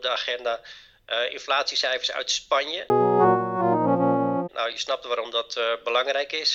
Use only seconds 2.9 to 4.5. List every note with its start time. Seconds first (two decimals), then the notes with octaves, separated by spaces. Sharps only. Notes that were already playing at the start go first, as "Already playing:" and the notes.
Already playing: B2 G#4
2.99 F#3
3.19 A#2 F#4
3.39 F#3
3.59 A#2 F4
3.72 D#4
3.79 F3
3.86 C#4
3.99 A#2 C#4
4.19 F3